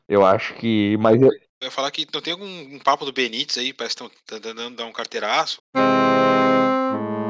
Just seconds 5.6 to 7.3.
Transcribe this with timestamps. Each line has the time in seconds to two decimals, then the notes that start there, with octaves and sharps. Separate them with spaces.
5.75 C3 E3 G#3 C4
6.91 A2 G#3